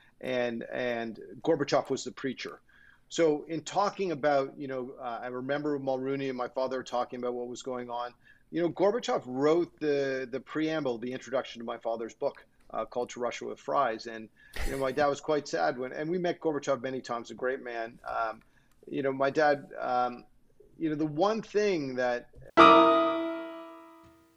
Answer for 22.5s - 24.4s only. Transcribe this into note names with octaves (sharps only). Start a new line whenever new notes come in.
E4 A#4 D6 D#6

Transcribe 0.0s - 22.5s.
and and Gorbachev was the preacher. So in talking about, you know, uh, I remember Mulroney and my father talking about what was going on. You know, Gorbachev wrote the the preamble, the introduction to my father's book uh, called To Russia with Fries. And, you know, my dad was quite sad when, and we met Gorbachev many times, a great man. Um, you know, my dad, um, you know, the one thing that,